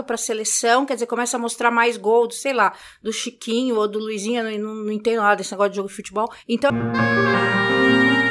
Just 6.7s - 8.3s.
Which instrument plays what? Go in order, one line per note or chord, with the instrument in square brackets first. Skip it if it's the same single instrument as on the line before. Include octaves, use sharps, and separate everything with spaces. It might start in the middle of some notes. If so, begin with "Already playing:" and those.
Already playing: [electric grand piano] A#2
A#2
[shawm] C5
[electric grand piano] A#2 [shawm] C#5
[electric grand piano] G4
[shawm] C5
[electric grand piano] G3 [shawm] A#4
[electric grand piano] G3
C4
A#2
C#4